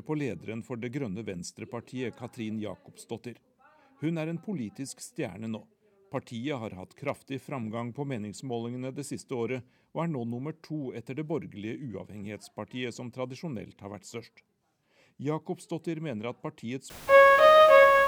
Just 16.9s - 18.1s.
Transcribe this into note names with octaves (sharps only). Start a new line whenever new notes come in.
C#5
D#5
C#5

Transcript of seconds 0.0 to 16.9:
på lederen for Det grønne venstrepartiet, Katrin Jacobsdottir. Hun er en politisk stjerne nå. Partiet har hatt kraftig framgang på meningsmålingene det siste året, og er nå nummer to etter det borgerlige uavhengighetspartiet, som tradisjonelt har vært størst. Jacobsdottir mener at partiets